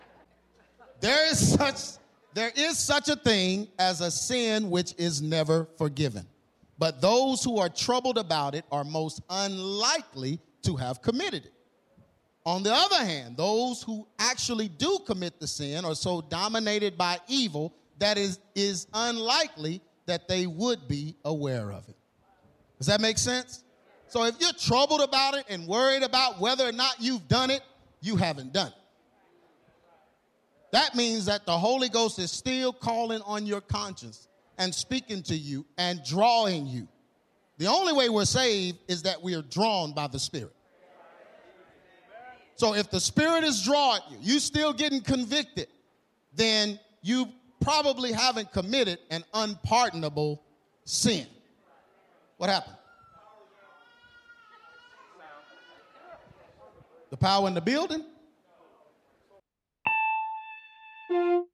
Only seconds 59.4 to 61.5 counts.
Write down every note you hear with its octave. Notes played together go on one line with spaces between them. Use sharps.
A5
F4